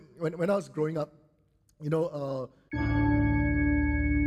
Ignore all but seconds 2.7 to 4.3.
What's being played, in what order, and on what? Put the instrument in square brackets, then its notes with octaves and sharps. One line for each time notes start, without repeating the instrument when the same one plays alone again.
[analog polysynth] A1 D2 A2 D4 G#6 C#7